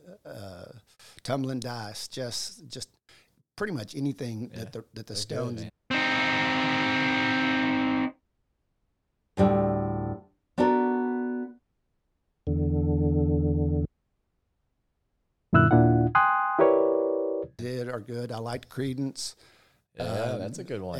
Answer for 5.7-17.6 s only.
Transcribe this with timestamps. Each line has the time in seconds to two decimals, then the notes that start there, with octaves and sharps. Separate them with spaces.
5.91 C4 D#4
9.37 D2 A2 G3 D4
10.58 B3 D4 F#4 A4 A#4
12.47 E2 D3
15.53 F#2 A#2 D3 E4 E6 F#6
15.71 D#2 A#2 D4 E4 F4 F#5
16.15 G5 G#5 C6 D#6 F#6
16.59 E4 G4 A#4 B4 C#5 D5